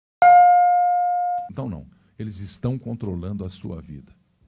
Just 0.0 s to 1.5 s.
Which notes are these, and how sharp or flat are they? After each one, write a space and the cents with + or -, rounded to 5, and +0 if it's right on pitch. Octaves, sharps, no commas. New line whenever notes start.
F5 +30